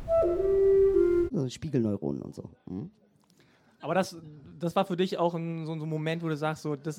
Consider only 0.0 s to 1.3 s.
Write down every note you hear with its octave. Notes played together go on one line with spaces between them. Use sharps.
E5
F4
G4
F4